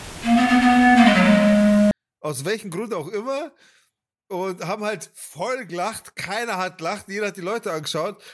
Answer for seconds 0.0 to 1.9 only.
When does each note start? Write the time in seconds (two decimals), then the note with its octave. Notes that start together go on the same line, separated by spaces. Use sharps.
0.24 A#3
0.36 B3
0.48 B3
0.60 B3
0.96 A#3
1.05 G#3
1.14 F#3
1.24 G#3